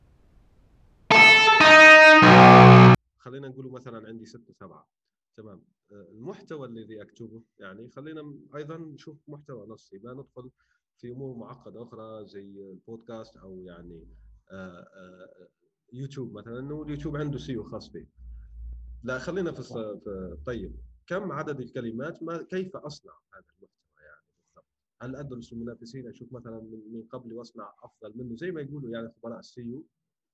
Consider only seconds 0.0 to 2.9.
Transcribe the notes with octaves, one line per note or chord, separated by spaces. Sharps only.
A4
D#4
B1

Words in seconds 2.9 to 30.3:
خلينا نقول مثلا عندي ستة سبعة. تمام. آه، المحتوى الذي أكتبه يعني خلينا أيضا نشوف محتوى نصي ما ندخل في أمور معقدة أخرى زي البودكاست أو يعني آآ آآ يوتيوب مثلا إنه اليوتيوب عنده SEO خاص به لا خلينا في طيب كم عدد الكلمات؟ ما كيف أصنع هذا المحتوى يعني بالضبط؟ هل أدرس المنافسين؟ أشوف مثلا من قبلي وأصنع أفضل منه زي ما يقولوا يعني خبراء ال SEO